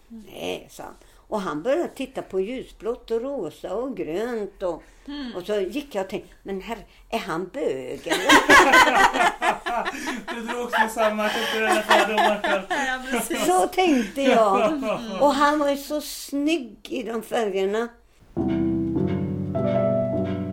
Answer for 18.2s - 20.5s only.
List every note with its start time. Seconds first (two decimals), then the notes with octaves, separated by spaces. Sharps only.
18.37 E2 C3 E3 G3
18.96 G2 D3 F#3
19.55 B2 G3 E5
19.64 D5
19.75 E5
20.13 G2 F#3